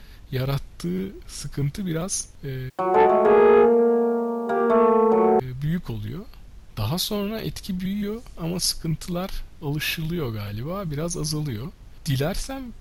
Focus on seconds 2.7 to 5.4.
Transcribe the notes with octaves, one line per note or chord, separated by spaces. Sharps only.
F#3
G#3 A4
A3
A#3 G#4
A#3 G4
A3
F#3